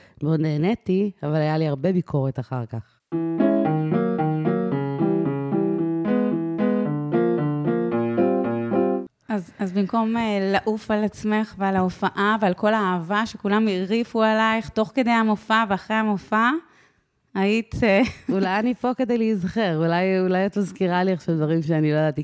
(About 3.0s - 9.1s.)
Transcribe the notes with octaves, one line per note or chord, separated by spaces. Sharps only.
E3
G#3 C#4 E4
D#3
F#3 A#3
D#3
F#3 A#3
C#3
E3 G3
C#3
E3 G3
E3
G#3 B3
E3
G#3 B3
D3
F3 A#3
D3
F3 A#3
A#2
G3 C4 F4
A#2
G3 C4 F4